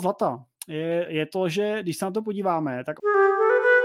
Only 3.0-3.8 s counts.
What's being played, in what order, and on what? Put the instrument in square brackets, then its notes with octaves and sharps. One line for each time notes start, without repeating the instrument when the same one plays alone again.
[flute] G#4
G4
A4
B4
B4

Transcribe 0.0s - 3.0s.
zlata, je, je to, že když se na to podíváme, tak